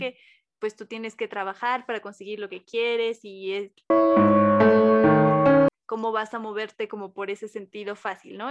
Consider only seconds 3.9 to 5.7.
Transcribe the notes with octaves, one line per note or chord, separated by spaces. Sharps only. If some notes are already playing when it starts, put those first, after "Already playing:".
Already playing: E4 C#5
G#2
A3
D#3
C#4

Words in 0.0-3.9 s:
que pues tú tienes que trabajar para conseguir lo que quieres y es,